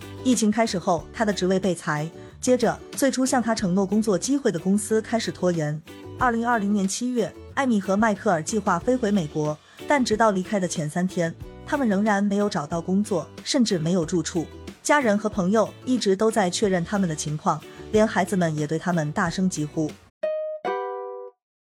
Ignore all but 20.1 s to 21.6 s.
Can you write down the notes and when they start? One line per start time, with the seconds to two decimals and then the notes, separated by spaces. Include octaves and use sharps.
20.23 D#5
20.65 G4 B4 F#5